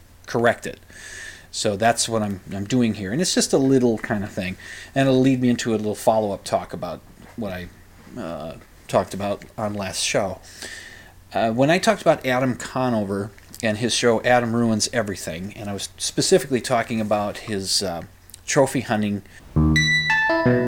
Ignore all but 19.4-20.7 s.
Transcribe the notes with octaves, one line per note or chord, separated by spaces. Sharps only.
D#2
B6
A5
E4
B2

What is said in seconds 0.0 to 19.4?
correct it. So that's what I'm I'm doing here, and it's just a little kind of thing, and it'll lead me into a little follow up talk about what I uh, talked about on last show. Uh, when I talked about Adam Conover and his show Adam Ruins Everything, and I was specifically talking about his uh, trophy hunting